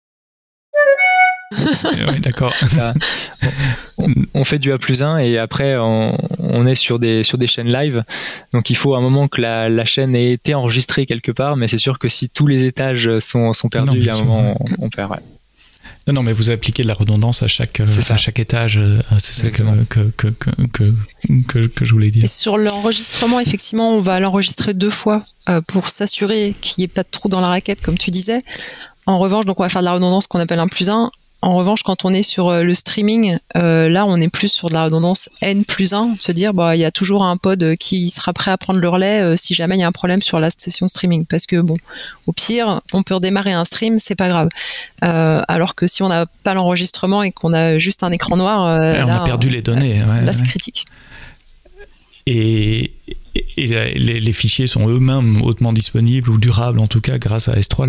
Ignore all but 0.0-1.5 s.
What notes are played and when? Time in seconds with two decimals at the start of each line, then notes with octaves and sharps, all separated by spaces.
0.74 D5
0.85 C#5
0.96 F#5